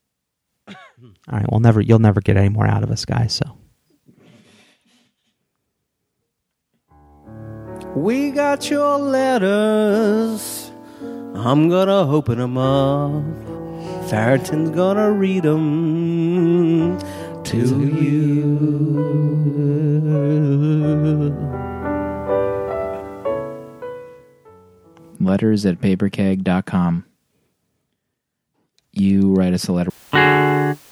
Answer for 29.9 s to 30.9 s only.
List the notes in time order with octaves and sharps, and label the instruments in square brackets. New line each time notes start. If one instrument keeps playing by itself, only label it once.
[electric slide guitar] D3 F#4 G#4